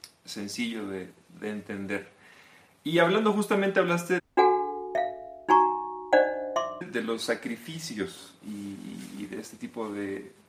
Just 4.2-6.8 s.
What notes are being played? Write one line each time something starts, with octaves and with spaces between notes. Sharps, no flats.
D4 F#4 G#4 A4 F#5 G#5
E5 F5
D#4 F#4 G#5 A#5 C#6
D4 D#4 C5 D5 D#5 F#5
E5 C6 D6